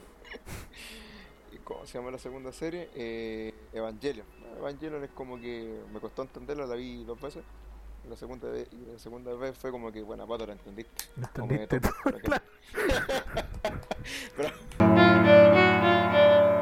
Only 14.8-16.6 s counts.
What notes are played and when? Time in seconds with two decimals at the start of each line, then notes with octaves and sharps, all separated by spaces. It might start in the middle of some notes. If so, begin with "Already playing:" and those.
Already playing: F#2 A2
14.96 F4
15.25 D4
15.54 F#4
15.82 F4
16.11 D4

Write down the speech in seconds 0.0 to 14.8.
¿Y ¿Cómo se llama la segunda serie? Eh, Evangelion. Evangelion es como que me costó entenderla, la vi dos veces. La segunda vez, y la segunda vez fue como que, bueno, pato, la entendiste. Me entendiste todo, pero que- claro. pero,